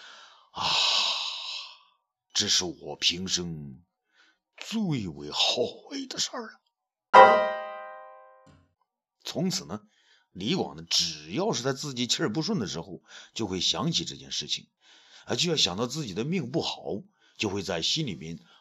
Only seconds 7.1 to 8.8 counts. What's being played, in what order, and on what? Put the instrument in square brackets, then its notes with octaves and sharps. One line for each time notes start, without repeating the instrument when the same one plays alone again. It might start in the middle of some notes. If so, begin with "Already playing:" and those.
[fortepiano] G4 C5 D#5 G5 B5 F6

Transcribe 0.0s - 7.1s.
啊，这是我平生最为后悔的事儿了。